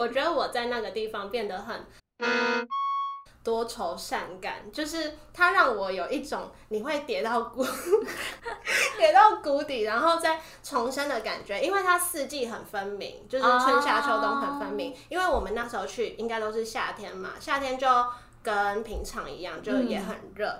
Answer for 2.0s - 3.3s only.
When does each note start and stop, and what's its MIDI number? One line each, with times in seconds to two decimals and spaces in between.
2.22 2.58 58
2.22 2.58 59
2.72 3.19 85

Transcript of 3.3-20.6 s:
多愁善感，就是它让我有一种你会跌到谷跌到谷底，然后再重生的感觉。因为它四季很分明，就是春夏秋冬很分明。因为我们那时候去应该都是夏天嘛，夏天就。跟平常一样，就也很热。